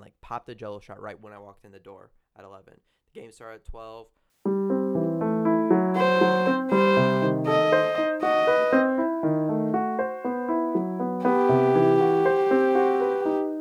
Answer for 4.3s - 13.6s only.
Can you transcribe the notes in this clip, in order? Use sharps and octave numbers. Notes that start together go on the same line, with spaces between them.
G3
C4
E3
A3
E4
F#3
F#4 C5
F#3
C4
G3 C5
C3
D#3
A4 D#5
C5
D#4
F#4 D#5
B4
C4
E4
D#3
A3
F#4
C5
B3
E4
F#3
B3
B3 G4
C3
E3
F#4
C5
C4
F#4
B4
D#4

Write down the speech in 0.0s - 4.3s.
Like popped a Jello shot right when I walked in the door at eleven. The game started at twelve.